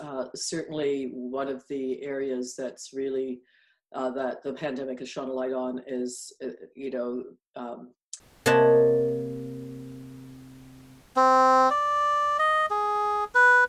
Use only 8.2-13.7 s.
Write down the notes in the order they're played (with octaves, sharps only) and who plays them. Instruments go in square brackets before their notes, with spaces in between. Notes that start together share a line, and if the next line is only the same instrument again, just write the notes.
[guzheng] C3 A#3 C#5 D#5 F#5 A5
[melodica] C4
D5
D#5
G#4
B4